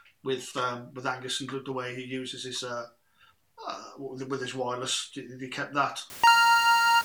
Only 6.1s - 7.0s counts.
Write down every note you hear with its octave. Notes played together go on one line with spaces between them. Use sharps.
A#5 F6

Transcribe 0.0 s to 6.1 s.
with um, with Angus and the way he uses his uh, uh, with his wireless, he he kept that.